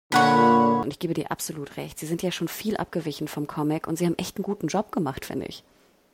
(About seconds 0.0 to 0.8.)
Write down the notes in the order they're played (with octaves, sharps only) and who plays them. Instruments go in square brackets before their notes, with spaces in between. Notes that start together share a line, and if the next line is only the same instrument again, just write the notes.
[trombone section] A#2 D3 [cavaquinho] C#5 F#5 B5